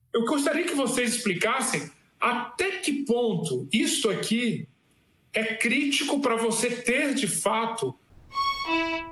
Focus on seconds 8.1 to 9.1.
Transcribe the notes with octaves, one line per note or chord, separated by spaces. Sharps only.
C#6
E4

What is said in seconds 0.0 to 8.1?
Eu gostaria que vocês explicassem até que ponto isto aqui é crítico para você ter de fato